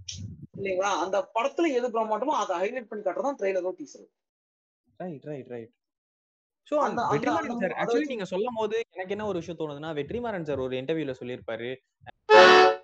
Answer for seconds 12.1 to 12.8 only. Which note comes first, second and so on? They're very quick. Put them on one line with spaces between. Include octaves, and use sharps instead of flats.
A4 C#5 F#4